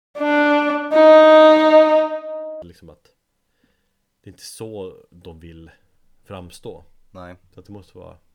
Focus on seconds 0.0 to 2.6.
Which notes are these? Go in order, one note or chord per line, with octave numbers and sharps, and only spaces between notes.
D4
D#4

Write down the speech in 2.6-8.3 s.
liksom att Det är inte så de vill framstå Nej. Så att det måste vara